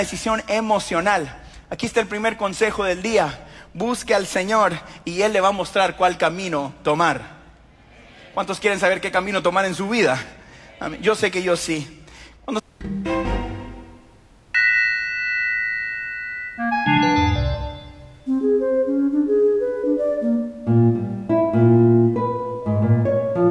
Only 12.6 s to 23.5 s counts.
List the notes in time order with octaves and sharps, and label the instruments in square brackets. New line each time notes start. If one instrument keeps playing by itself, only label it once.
[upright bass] D#3 G3
[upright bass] G1 E3 [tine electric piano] E4 G5 [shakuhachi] C5
[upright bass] G1 [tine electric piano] B3 [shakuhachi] A#5
[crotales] F#6 A#6 B6 E7
[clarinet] A#3
G#5
[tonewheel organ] C#3 F3 G#3 [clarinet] D4
[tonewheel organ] B4 F#5
E2 G#2 A5
C2 C3 D5
[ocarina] C4
G#4
C5
C#4
D4
G#4
B4
D4
D5
A#3
[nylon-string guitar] A#2
G3
E4
A#2
B4
G#2
A#2
C#5
F3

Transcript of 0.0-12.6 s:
decisión emocional. Aquí está el primer consejo del día. Busque al Señor y Él le va a mostrar cuál camino tomar. ¿Cuántos quieren saber qué camino tomar en su vida? Yo sé que yo sí. Cuando